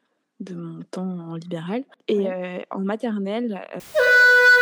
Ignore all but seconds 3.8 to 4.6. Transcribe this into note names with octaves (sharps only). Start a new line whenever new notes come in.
D#5
B4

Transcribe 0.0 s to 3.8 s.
de mon temps en libéral. Et en maternelle,